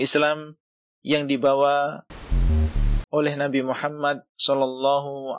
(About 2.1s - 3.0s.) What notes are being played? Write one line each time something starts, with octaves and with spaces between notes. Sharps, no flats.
F1
D#2
D1